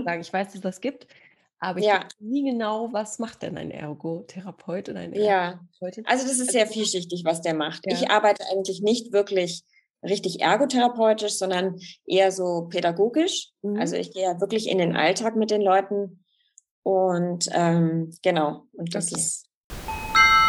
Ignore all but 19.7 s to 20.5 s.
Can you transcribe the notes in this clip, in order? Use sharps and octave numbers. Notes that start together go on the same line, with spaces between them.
A5
E6 G6 C7 F#7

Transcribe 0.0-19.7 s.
sagen. Ich weiß, dass das gibt. Aber ich ja. weiß nie genau, was macht denn ein Ergotherapeut oder eine ja. Also das ist sehr vielschichtig, was der macht. Ja. Ich arbeite eigentlich nicht wirklich richtig ergotherapeutisch, sondern eher so pädagogisch. Mhm. Also ich gehe ja wirklich in den Alltag mit den Leuten. Und ähm, genau, und das okay. ist